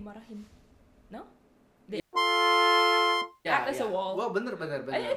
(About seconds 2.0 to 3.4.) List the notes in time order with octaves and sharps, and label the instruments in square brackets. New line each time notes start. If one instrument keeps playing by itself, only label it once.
[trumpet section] F4 A4 [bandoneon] C6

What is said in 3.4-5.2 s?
Ya, act as a ya. wall. Wah bener bener bener. I